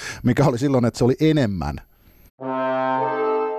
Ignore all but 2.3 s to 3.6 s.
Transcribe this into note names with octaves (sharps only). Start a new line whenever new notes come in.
C3
C4 D#4 G4 A4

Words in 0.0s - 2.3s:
mikä oli silloin, että se oli enemmän